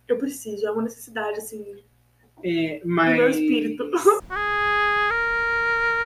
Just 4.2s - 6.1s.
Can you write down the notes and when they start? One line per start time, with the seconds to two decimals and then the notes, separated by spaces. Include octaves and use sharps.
4.30 F#4
4.36 G#4
5.11 A#4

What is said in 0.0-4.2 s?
Eu preciso, é uma necessidade, assim, É, mas meu espírito.